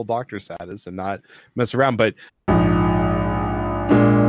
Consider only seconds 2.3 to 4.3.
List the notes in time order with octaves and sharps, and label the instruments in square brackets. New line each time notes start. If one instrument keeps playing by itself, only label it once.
[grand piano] A#1 G#2 F3
A#2 G#3 D4